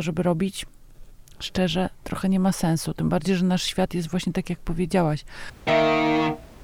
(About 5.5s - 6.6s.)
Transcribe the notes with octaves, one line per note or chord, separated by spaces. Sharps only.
D#3 A#3 D#5 E5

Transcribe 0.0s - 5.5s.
żeby robić, szczerze, trochę nie ma sensu. Tym bardziej, że nasz świat jest właśnie tak, jak powiedziałaś.